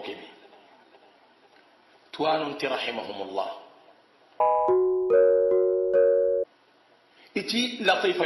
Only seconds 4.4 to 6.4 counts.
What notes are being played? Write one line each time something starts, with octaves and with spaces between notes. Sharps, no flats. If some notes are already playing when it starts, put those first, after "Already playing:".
Already playing: B4 D#5 G#5 B5
F#4
A#4 C#5
F#4
A#4 C#5